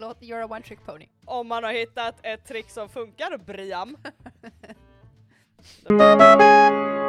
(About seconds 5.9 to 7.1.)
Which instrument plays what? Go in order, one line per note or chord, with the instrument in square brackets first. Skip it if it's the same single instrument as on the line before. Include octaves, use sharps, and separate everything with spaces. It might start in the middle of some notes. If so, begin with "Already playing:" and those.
Already playing: [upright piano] G#3 G#4
[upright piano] C#4 [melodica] D#5
[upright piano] C#4 [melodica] E5
[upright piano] G#4 [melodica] G#5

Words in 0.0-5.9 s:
låter, you're a one trick pony. Om man har hittat ett trick som funkar, Briam. När